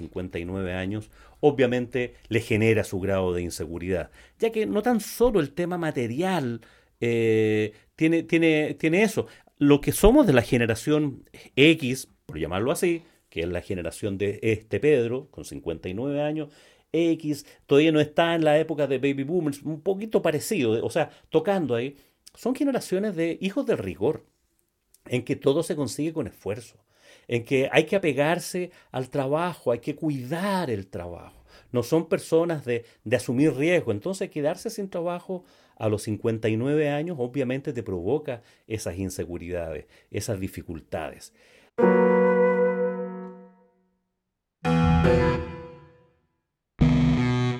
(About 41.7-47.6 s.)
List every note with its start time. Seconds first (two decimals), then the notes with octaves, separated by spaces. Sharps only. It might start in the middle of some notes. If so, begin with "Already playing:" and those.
41.78 F#3 A#3 B4
44.65 E2 E3
44.84 F1 D#2
45.04 B2 E3 F3
45.19 D3 E4
46.81 C2 D#3 B3
47.17 B2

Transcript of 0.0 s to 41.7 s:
59 años, obviamente le genera su grado de inseguridad, ya que no tan solo el tema material eh, tiene eso. Lo que somos de la generación X, por llamarlo así, que es la generación de este Pedro, con 59 años, X, todavía no está en la época de baby boomers, un poquito parecido, o sea, tocando ahí, son generaciones de hijos del rigor, en que todo se consigue con esfuerzo, en que hay que apegarse al trabajo, hay que cuidar el trabajo. No son personas de, de asumir riesgo, entonces quedarse sin trabajo a los 59 años obviamente te provoca esas inseguridades, esas dificultades.